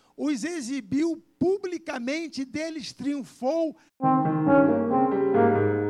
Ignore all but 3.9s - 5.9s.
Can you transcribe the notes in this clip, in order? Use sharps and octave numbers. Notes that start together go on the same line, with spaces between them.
D#3 C4
D#3
G2 C#4
A#3
C#3 C4
G3
G#2 A#3
G#2